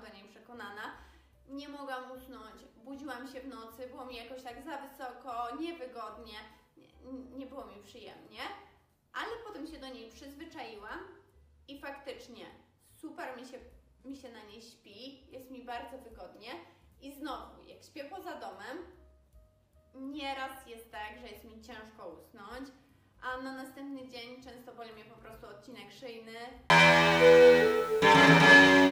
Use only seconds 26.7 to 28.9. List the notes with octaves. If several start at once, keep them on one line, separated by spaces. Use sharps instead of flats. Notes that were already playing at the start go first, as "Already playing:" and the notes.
Already playing: E2
D5
B4
A4
G2 A4
F#2
E2
F#2